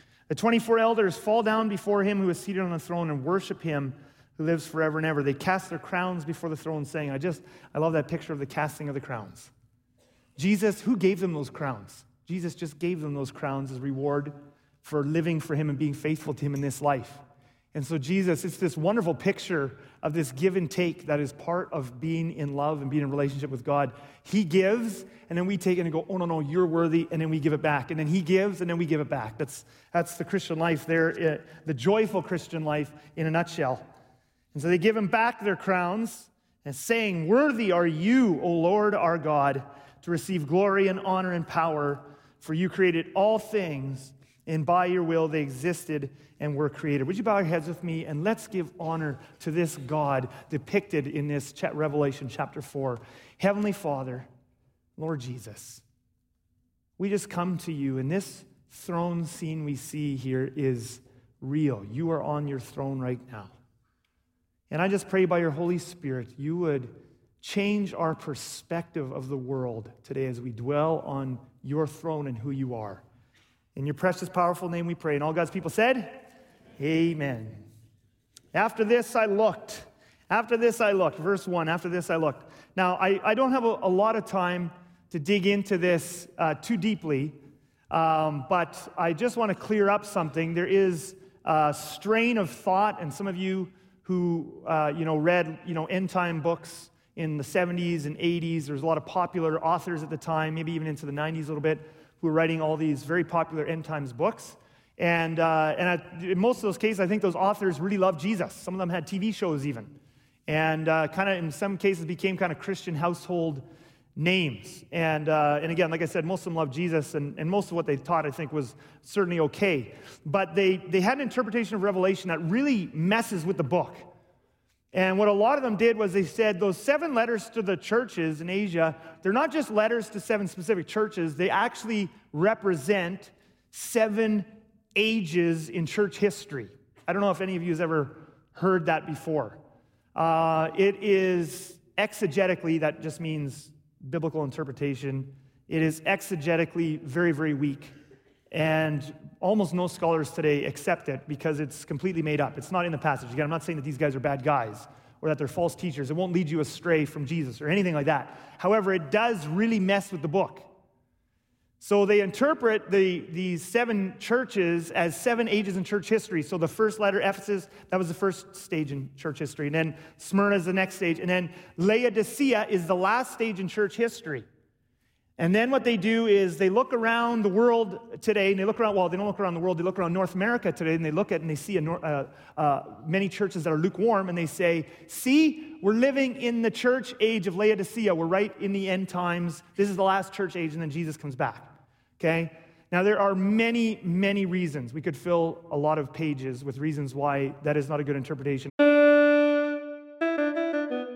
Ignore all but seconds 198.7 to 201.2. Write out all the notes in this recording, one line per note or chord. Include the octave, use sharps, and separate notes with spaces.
D4
E4
D4
E4
D4
B3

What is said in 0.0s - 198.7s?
The 24 elders fall down before him who is seated on the throne and worship him who lives forever and ever. They cast their crowns before the throne, saying, I just, I love that picture of the casting of the crowns. Jesus, who gave them those crowns? Jesus just gave them those crowns as reward for living for him and being faithful to him in this life. And so, Jesus, it's this wonderful picture of this give and take that is part of being in love and being in relationship with God. He gives, and then we take it and go, oh, no, no, you're worthy, and then we give it back. And then He gives, and then we give it back. That's, that's the Christian life there, uh, the joyful Christian life in a nutshell. And so they give Him back their crowns, and saying, Worthy are you, O Lord our God, to receive glory and honor and power, for you created all things and by your will they existed and were created. Would you bow your heads with me and let's give honor to this God depicted in this Revelation chapter 4. Heavenly Father, Lord Jesus, we just come to you, and this throne scene we see here is real. You are on your throne right now. And I just pray by your Holy Spirit, you would change our perspective of the world today as we dwell on your throne and who you are. In your precious, powerful name we pray. And all God's people said, Amen. After this I looked. After this I looked. Verse 1. After this I looked. Now, I, I don't have a, a lot of time to dig into this uh, too deeply, um, but I just want to clear up something. There is a strain of thought, and some of you who uh, you know, read you know, end time books in the 70s and 80s, there's a lot of popular authors at the time, maybe even into the 90s a little bit who were writing all these very popular end times books. And, uh, and at, in most of those cases, I think those authors really loved Jesus. Some of them had TV shows even. And uh, kind of in some cases became kind of Christian household names. And, uh, and again, like I said, most of them loved Jesus, and, and most of what they taught, I think, was certainly okay. But they, they had an interpretation of Revelation that really messes with the book. And what a lot of them did was they said those seven letters to the churches in Asia, they're not just letters to seven specific churches, they actually represent seven ages in church history. I don't know if any of you has ever heard that before. Uh, it is exegetically, that just means biblical interpretation. It is exegetically very, very weak. And almost no scholars today accept it because it's completely made up. It's not in the passage. Again, I'm not saying that these guys are bad guys or that they're false teachers. It won't lead you astray from Jesus or anything like that. However, it does really mess with the book. So they interpret the, these seven churches as seven ages in church history. So the first letter, Ephesus, that was the first stage in church history. And then Smyrna is the next stage. And then Laodicea is the last stage in church history. And then what they do is they look around the world today, and they look around, well, they don't look around the world, they look around North America today, and they look at and they see a, uh, uh, many churches that are lukewarm, and they say, see, we're living in the church age of Laodicea. We're right in the end times. This is the last church age, and then Jesus comes back. Okay? Now, there are many, many reasons. We could fill a lot of pages with reasons why that is not a good interpretation,